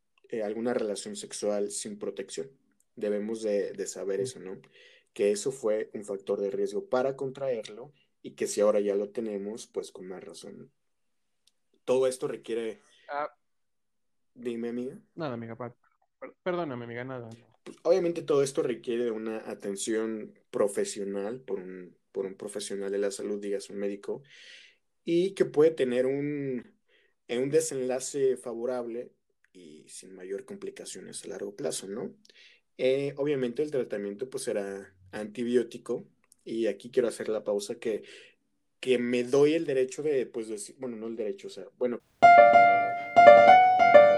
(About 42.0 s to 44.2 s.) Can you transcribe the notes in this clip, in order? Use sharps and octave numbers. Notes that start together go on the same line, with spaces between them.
F5
D5
F5
F5
D5
F5
F#5
F5
D5